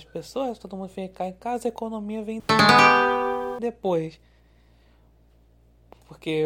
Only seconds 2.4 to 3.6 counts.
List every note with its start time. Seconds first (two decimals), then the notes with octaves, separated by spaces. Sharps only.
2.49 A3
2.59 G#3
2.69 B3
2.79 G4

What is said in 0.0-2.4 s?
pessoas, todo mundo ficar em casa, a economia vem